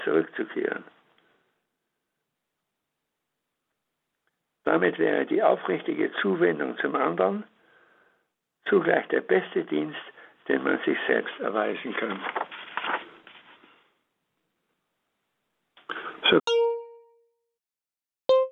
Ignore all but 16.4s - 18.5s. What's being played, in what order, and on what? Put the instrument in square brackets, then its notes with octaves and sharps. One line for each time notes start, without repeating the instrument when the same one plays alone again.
[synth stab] A#4
C5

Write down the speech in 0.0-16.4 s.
zurückzukehren. Damit wäre die aufrichtige Zuwendung zum anderen zugleich der beste Dienst, den man sich selbst erweisen kann. So